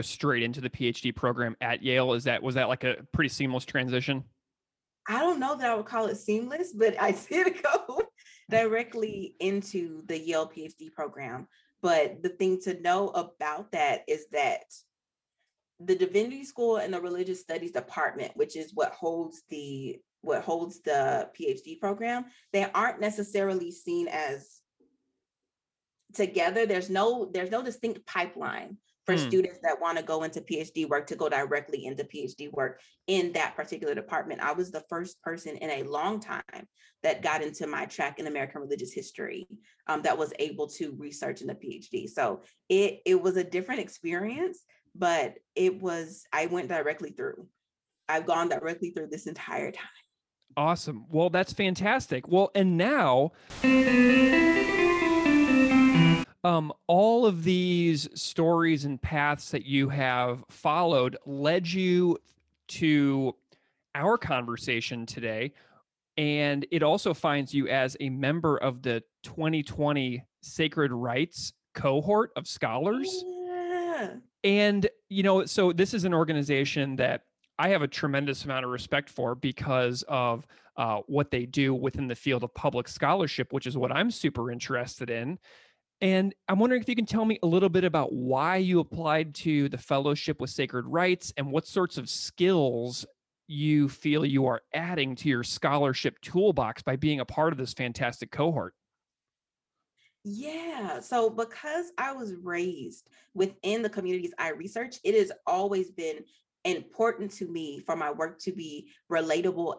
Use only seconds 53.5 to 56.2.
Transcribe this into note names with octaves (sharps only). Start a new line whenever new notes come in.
C4
B3
C4
E4
G4
G4
F4
E4
D4
C4
C4
E3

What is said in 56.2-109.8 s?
um, all of these stories and paths that you have followed led you to our conversation today. And it also finds you as a member of the 2020 Sacred Writes cohort of scholars. Yeah. And, you know, so this is an organization that I have a tremendous amount of respect for because of uh, what they do within the field of public scholarship, which is what I'm super interested in. And I'm wondering if you can tell me a little bit about why you applied to the fellowship with Sacred Writes and what sorts of skills you feel you are adding to your scholarship toolbox by being a part of this fantastic cohort. Yeah. So, because I was raised within the communities I research, it has always been important to me for my work to be relatable